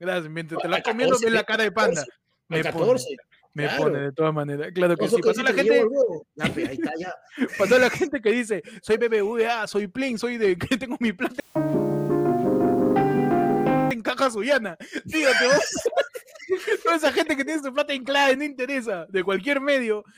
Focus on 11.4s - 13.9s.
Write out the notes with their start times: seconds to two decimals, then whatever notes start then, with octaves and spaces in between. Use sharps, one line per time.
11.55 D3 D#4
11.73 G#3 D4 F4
11.90 D3
12.09 G#3 D4 F4
12.25 B2 F4
12.43 G3 C4 D#4 G#4
12.60 B2 F4
12.78 G3 C4 D#4 G#4
12.96 D3 G4
13.13 G#3 B3
13.31 D3 F4
13.48 G#3 B3
13.66 D#3 C4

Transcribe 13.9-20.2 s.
en caja suyana. Dígate vos. Toda esa gente que tiene su plata en clave, no interesa. De cualquier medio,